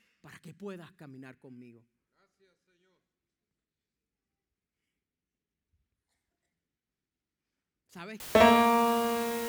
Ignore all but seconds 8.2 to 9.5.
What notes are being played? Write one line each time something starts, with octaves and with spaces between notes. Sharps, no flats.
A3
A#3